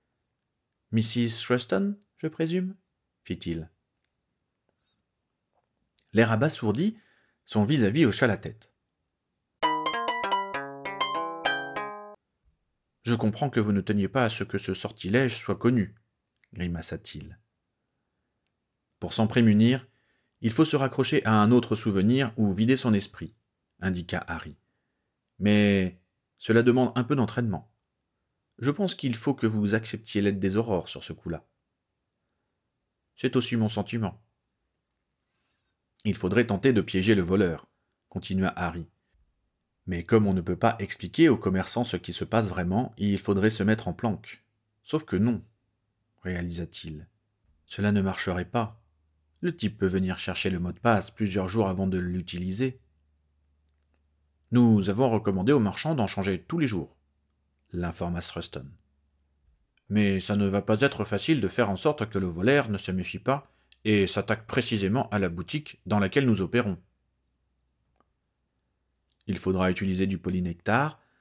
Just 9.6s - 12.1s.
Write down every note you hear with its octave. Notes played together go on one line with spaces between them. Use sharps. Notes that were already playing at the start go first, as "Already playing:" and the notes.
D#3 B5
C6
A#3
B5
G3
B5
C#3
G3
C6
E3
C#3 G5
G#3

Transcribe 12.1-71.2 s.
Je comprends que vous ne teniez pas à ce que ce sortilège soit connu, grimaça-t-il. Pour s'en prémunir, il faut se raccrocher à un autre souvenir ou vider son esprit, indiqua Harry. Mais cela demande un peu d'entraînement. Je pense qu'il faut que vous acceptiez l'aide des aurores sur ce coup-là. C'est aussi mon sentiment. Il faudrait tenter de piéger le voleur, continua Harry. Mais comme on ne peut pas expliquer aux commerçants ce qui se passe vraiment, il faudrait se mettre en planque. Sauf que non, réalisa-t-il. Cela ne marcherait pas. Le type peut venir chercher le mot de passe plusieurs jours avant de l'utiliser. Nous avons recommandé aux marchands d'en changer tous les jours, l'informa Thruston. Mais ça ne va pas être facile de faire en sorte que le voleur ne se méfie pas et s'attaque précisément à la boutique dans laquelle nous opérons. Il faudra utiliser du polynectar